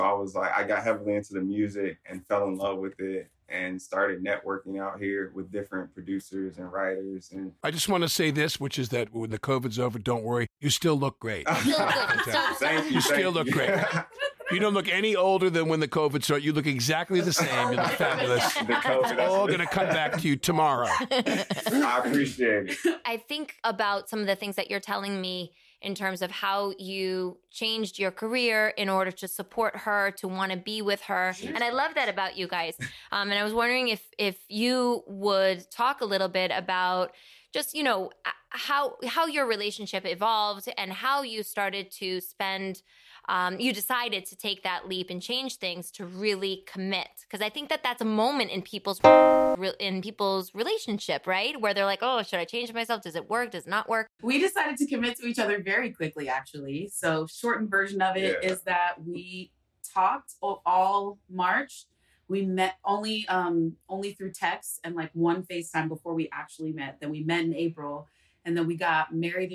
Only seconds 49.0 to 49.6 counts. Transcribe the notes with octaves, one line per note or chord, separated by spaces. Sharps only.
C4 D#4